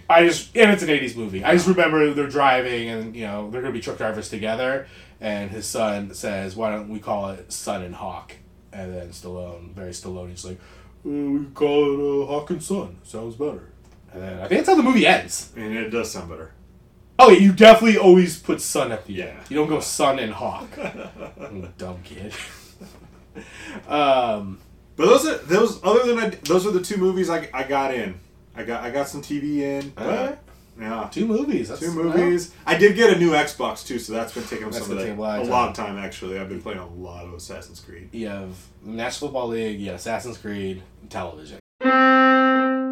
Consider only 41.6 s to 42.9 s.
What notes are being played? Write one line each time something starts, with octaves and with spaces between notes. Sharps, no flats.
C4